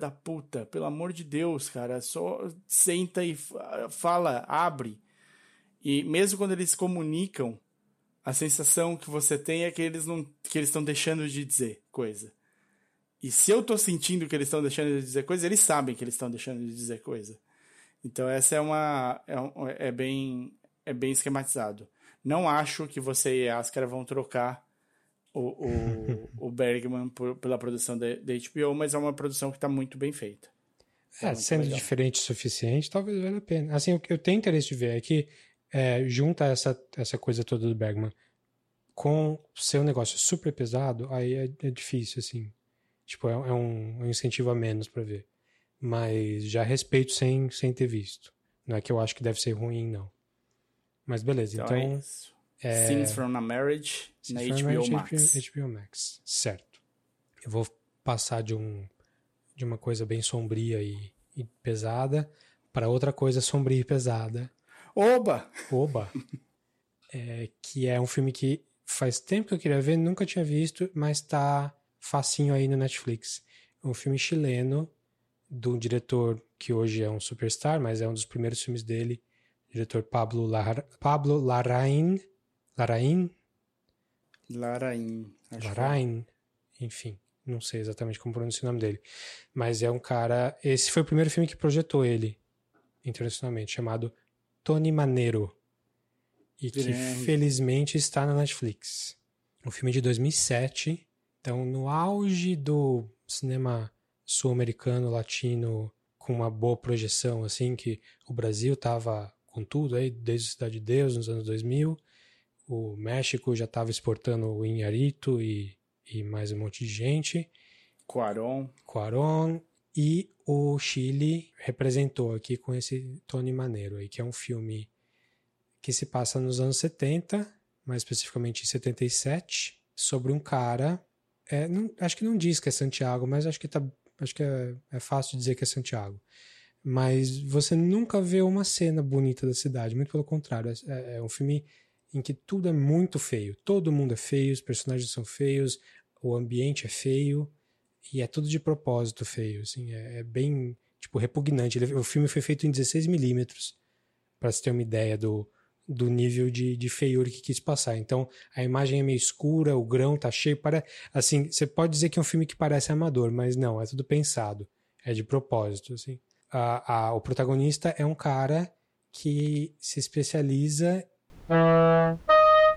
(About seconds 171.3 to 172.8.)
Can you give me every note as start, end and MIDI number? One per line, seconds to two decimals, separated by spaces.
171.51 172.08 52
172.30 172.68 75